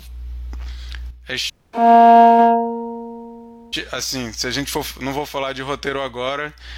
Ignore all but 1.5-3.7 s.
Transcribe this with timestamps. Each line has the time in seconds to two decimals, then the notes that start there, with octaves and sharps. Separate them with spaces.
1.78 A#3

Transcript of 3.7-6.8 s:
assim, se a gente for, não vou falar de roteiro agora,